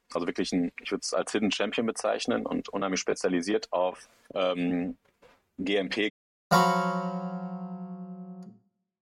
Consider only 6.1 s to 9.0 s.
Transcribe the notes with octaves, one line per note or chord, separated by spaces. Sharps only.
F3 F#3 F5 A#5 B5 C#6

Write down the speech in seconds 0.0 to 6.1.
also wirklich ein, ich würde es als Hidden Champion bezeichnen und unheimlich spezialisiert auf ähm, GMP,